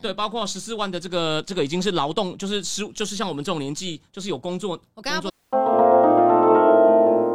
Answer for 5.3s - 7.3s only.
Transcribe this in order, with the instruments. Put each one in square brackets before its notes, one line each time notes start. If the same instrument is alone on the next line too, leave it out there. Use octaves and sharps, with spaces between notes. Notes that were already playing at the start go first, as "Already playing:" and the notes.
[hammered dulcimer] A3 C4
A#3
A#2
A#3
A#2 C4
D#4
A#2
F4
A3 A4
A4
A3
A#4
A2
A3
A#2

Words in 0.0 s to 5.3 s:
对，包括十四万的这个这个已经是劳动，就是十就是像我们这种年纪，就是有工作我刚刚不。